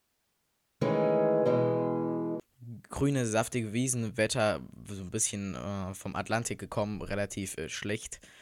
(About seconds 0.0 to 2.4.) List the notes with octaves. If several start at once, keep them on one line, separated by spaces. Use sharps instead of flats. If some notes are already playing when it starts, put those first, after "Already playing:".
D#3 E3 G#3 A3 C#4
B2 E3 G#3